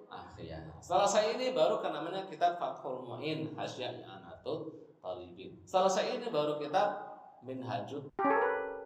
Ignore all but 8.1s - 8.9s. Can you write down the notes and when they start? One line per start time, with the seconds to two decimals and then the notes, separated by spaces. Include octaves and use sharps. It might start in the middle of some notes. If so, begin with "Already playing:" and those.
8.19 G4
8.24 C#4
8.30 A4
8.36 A#4
8.42 B4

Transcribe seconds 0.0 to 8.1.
Akhiyah. Setelah saya ini baru ke namanya kitab Fathul Mu'in Hasyiah Anatul Talibin. Saya ini baru kitab Minhajut